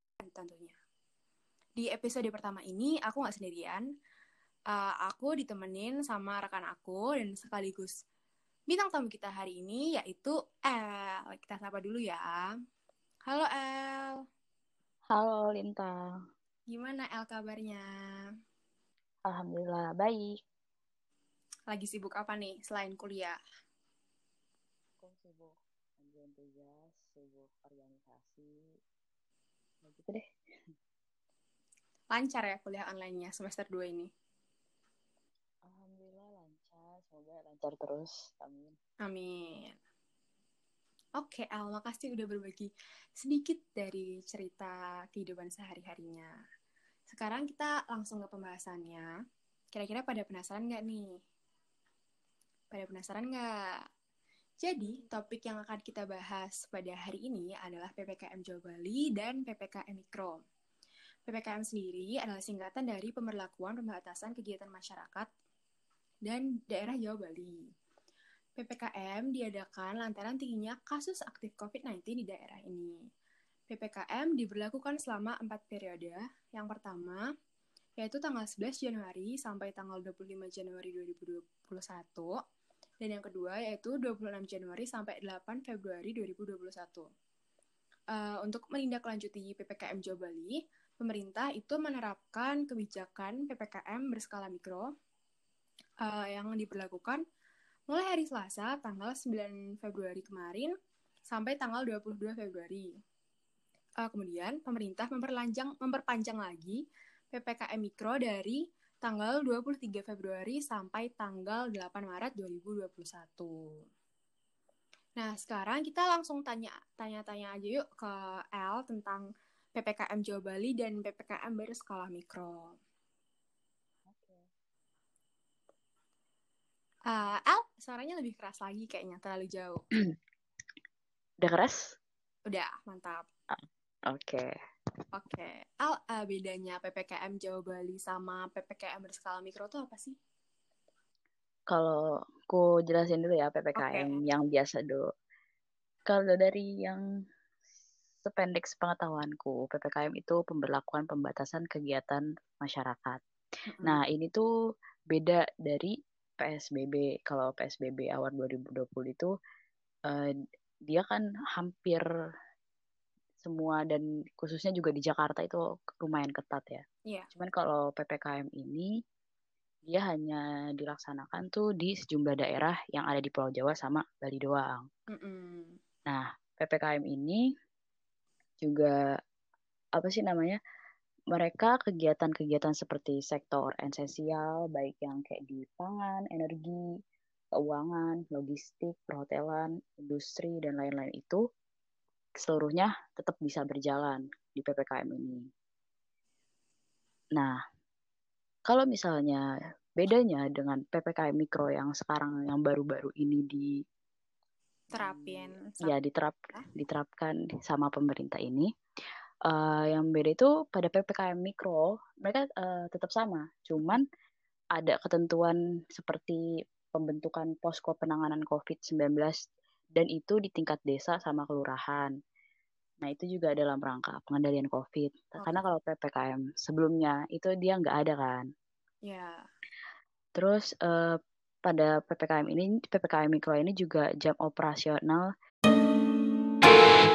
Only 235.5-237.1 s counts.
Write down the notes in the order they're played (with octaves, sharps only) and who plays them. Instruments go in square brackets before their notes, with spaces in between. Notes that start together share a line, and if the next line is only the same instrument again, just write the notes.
[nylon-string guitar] A3 C#4 D4 [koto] D#5
[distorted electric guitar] G#2 E3 [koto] F4 F#4 A#4 [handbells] A4 G#5